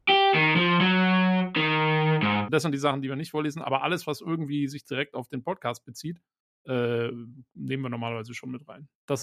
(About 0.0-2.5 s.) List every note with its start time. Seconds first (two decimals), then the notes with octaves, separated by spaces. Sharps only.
0.09 G4
0.34 D#3
0.56 F3
0.80 F#3
1.56 D#3
2.23 G#2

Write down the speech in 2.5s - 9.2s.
das sind die Sachen, die wir nicht vorlesen, aber alles, was irgendwie sich direkt auf den Podcast bezieht, äh, nehmen wir normalerweise schon mit rein. Das